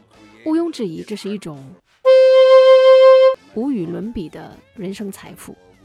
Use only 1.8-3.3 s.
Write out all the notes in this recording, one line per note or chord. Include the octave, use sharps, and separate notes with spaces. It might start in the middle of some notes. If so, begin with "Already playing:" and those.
C5